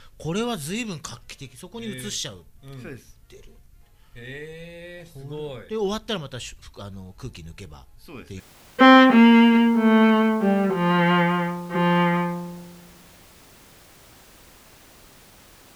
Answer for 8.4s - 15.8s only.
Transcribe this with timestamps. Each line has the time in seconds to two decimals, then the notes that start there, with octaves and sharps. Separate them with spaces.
8.80 C4
9.13 A#3
9.77 A3
10.41 G3
10.74 F3
11.71 F3